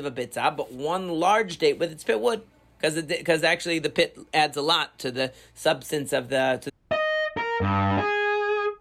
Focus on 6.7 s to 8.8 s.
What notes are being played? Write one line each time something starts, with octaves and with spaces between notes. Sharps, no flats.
D#5
A#4
G2
G#4